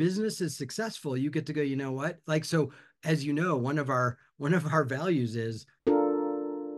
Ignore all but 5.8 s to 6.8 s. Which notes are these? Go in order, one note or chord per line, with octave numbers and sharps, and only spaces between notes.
D4 F4 A4 A#4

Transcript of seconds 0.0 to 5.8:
business is successful, you get to go, you know what? Like, so as you know, one of our one of our values is